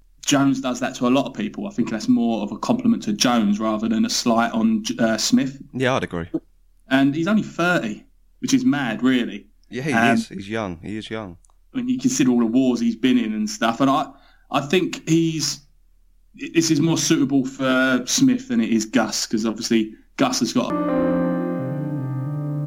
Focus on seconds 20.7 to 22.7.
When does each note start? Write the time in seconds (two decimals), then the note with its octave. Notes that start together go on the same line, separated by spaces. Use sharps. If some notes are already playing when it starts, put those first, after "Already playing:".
Already playing: F3 D4 D#4
20.88 C4
21.59 C3
21.71 D3
21.91 D3
21.98 C3
22.26 D3